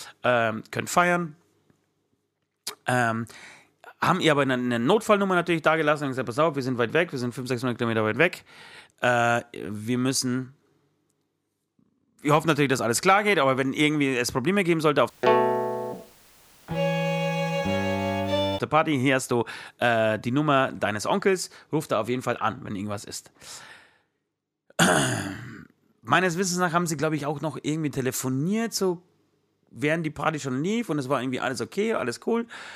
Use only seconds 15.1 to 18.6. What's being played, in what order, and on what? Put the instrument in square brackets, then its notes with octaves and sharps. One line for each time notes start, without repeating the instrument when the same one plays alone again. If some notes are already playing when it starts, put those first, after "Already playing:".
[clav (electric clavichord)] B2 A3
[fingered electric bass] E3 [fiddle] C#5 G#5
[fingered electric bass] G2
[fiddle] D5 A5